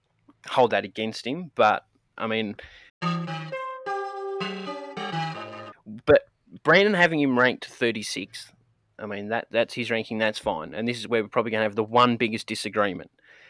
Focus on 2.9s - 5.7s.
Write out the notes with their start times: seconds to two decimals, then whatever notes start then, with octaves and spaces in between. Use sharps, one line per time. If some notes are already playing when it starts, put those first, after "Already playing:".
3.02 E3
3.27 D#3
3.52 C5
3.86 G4
4.40 F#3
4.66 C#4
4.97 G3
5.12 D#3
5.35 G#2